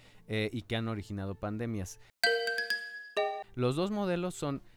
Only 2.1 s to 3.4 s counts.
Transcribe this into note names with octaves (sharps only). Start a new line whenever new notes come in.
A#4 F5 G6
G6
G#6
G#6
G#4 D#5 G5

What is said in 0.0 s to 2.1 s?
eh, y que han originado pandemias.